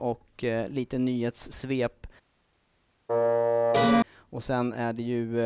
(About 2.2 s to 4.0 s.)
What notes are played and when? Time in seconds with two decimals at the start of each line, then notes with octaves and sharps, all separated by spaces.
3.10 A#2
3.74 C#3 A#3 B4